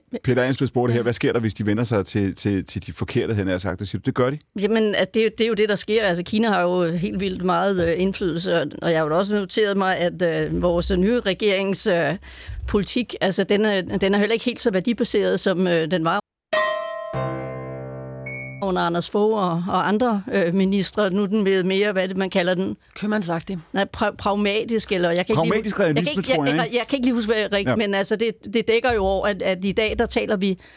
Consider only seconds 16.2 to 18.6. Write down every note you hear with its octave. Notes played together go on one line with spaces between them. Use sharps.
D#5 E5 C6 D6 B6
C2 C5
C#7 D7